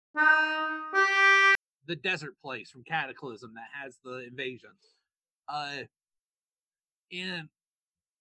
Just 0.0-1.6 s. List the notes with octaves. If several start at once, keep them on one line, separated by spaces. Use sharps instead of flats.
D#4
G4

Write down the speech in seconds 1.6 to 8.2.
the desert place from Cataclysm that has the invasion. Uh, and